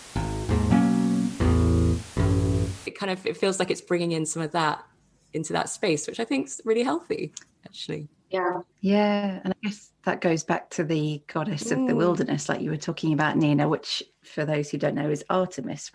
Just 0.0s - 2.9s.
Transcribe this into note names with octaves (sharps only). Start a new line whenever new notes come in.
G#1
D#2 G#2
B2 F#3 A#3 C#4
A1 E2
A1 F#2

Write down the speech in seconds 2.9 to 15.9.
It kind of, it feels like it's bringing in some of that into that space, which I think is really healthy actually. Yeah. Yeah. And I guess that goes back to the goddess mm. of the mm. wilderness, like you were talking about, Nina, which for those who don't know is Artemis,